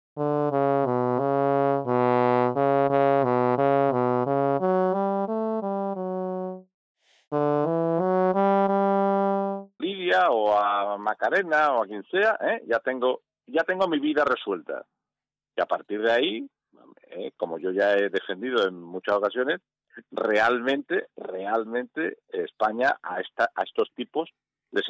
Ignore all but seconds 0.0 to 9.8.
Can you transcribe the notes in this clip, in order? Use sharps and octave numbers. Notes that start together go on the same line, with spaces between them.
D3
C#3
B2
C#3
B2
C#3
C#3
B2
C#3
B2
C#3
F#3
G3
A3
G3
F#3
D3
E3
F#3
G3
G3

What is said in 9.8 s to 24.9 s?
Lidia o a Macarena o a quien sea, ¿eh? ya tengo ya tengo mi vida resuelta. Y a partir de ahí, ¿eh? como yo ya he defendido en muchas ocasiones, realmente, realmente España a, esta, a estos tipos les